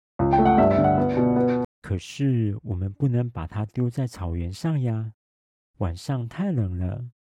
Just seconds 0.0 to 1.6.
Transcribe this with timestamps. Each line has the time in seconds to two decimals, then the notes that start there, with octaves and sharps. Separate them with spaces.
0.19 C#2
0.33 G5
0.38 A3
0.45 F#5
0.58 G2 E5
0.71 E5
0.78 D3
0.84 F#5
0.98 B3
1.17 B2
1.36 B3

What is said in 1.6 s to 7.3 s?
：“可是我们不能把她丢在草原上呀，晚上太冷了，